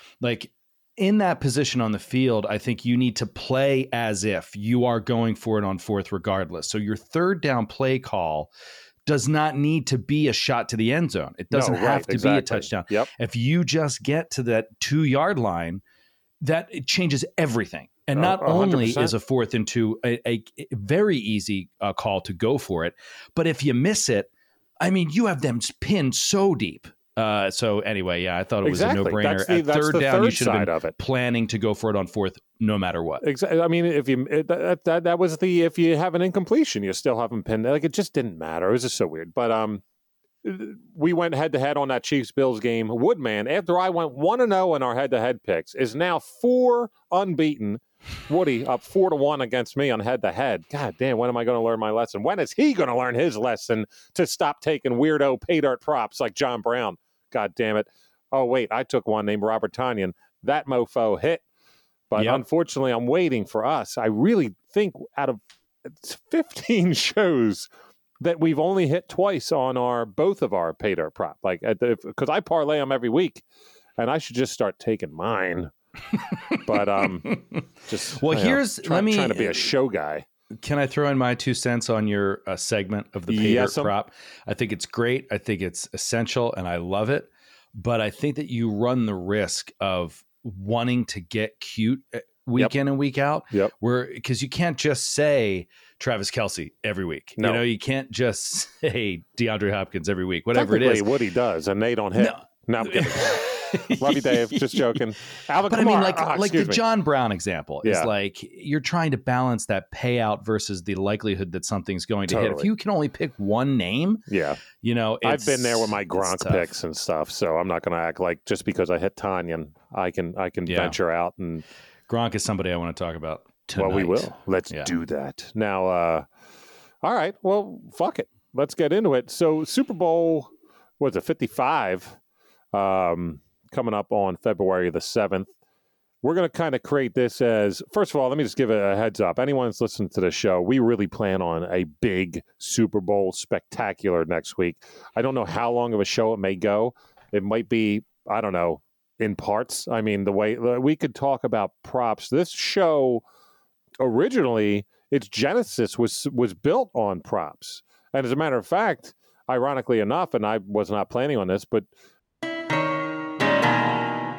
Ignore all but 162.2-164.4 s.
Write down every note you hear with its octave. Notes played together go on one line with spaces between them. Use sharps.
E4
D#3 C#5
A#2 D#3 G3 G#3 C#4
B2 D#3 E3 A#3